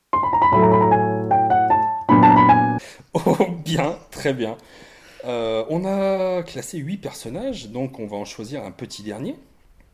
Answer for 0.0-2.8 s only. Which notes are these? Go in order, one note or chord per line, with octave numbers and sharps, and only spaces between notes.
C6
B5
A#5
B5
A2 F#3 A3 B5
A#5
B5
A#5
G#5
G5
F#5
A5
A#2 F#3 B3 D4 B5
A5
A#5
B5
G#5